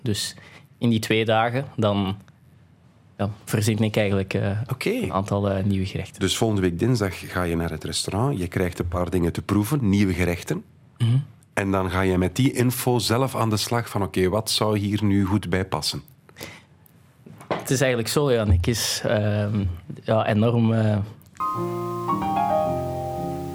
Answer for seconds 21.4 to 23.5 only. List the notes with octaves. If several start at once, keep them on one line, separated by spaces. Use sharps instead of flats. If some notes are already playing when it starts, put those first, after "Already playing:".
Already playing: C6 D#6
A#2 F3
G2 D#3 A#5 C#6
G5 A#5
F5 G#5
D#5 G5
F2 C3 F3
F2 C#3 F3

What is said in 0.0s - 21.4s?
Dus in die twee dagen dan ja, verzin ik eigenlijk eh, een aantal eh, nieuwe gerechten. Dus volgende week dinsdag ga je naar het restaurant. Je krijgt een paar dingen te proeven, nieuwe gerechten. Mhm. En dan ga je met die info zelf aan de slag van oké, wat zou hier nu goed bij passen? Het is eigenlijk zo, ja. Nick is ehm, ja, enorm eh,